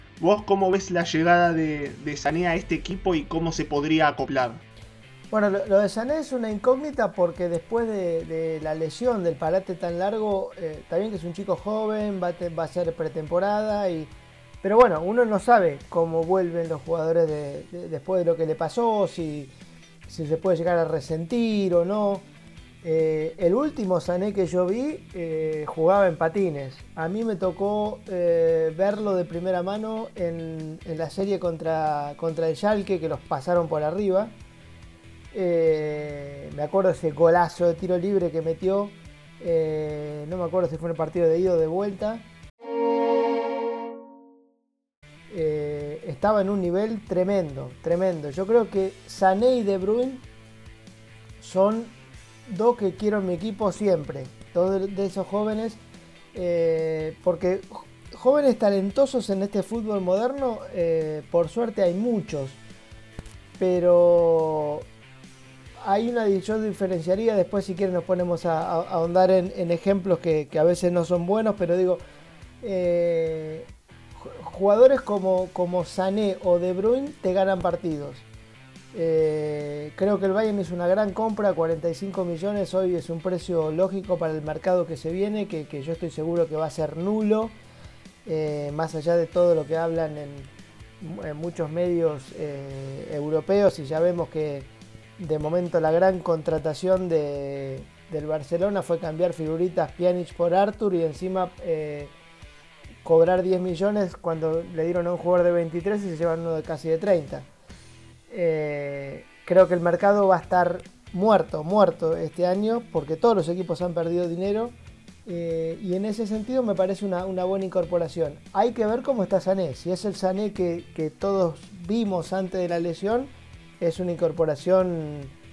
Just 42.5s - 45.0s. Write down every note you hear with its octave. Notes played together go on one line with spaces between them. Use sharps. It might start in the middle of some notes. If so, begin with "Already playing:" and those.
A#3 C#4 A#4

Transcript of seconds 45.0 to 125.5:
estaba en un nivel tremendo, tremendo. Yo creo que Sané y De Bruyne son dos que quiero en mi equipo siempre todos de esos jóvenes, eh, porque jóvenes talentosos en este fútbol moderno, eh, por suerte hay muchos, pero hay una, yo diferenciaría, después si quieren nos ponemos a, ahondar en, ejemplos que, a veces no son buenos, pero digo, eh, jugadores como, como Sané o De Bruyne te ganan partidos. Eh, creo que el Bayern es una gran compra, 45 millones hoy es un precio lógico para el mercado que se viene, que, yo estoy seguro que va a ser nulo, eh, más allá de todo lo que hablan en, muchos medios europeos y ya vemos que de momento la gran contratación del Barcelona fue cambiar figuritas Pjanic por Arthur y encima cobrar 10 millones cuando le dieron a un jugador de 23 y se llevan uno de casi de 30. Eh, creo que el mercado va a estar muerto, muerto este año, porque todos los equipos han perdido dinero. Eh, y en ese sentido me parece una, buena incorporación. Hay que ver cómo está Sané. Si es el Sané que, todos vimos antes de la lesión, es una incorporación